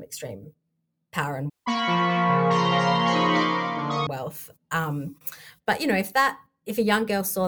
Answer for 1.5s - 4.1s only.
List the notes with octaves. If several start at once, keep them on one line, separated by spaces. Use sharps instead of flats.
A#3 B5 C#6
F3
F3
C#3
C#3 A#5 C6
A#3
A#5 C6
C#3
B5 C#6
D#4
A#3 C6 D6
A#3
D3
C#6 D#6